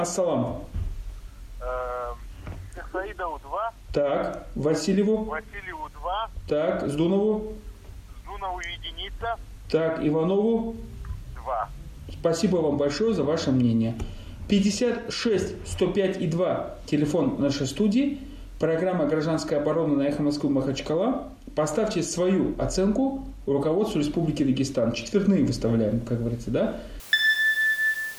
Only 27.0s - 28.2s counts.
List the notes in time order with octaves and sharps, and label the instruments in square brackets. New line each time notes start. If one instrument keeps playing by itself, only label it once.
[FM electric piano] A6